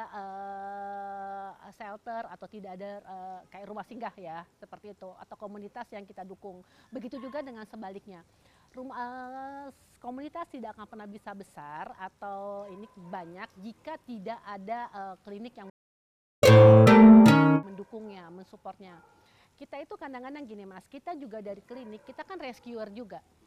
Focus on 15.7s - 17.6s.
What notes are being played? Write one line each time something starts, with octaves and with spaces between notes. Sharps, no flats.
A2 C5 C#5
G3 A3 A#3
D#3 C#4